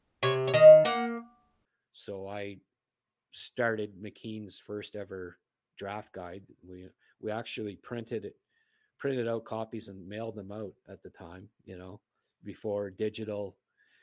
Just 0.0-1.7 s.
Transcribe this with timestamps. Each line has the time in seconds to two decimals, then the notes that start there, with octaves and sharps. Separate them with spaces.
0.23 C3 C#5
0.47 C#5
0.54 D#3 D#5
0.85 A#3 F#5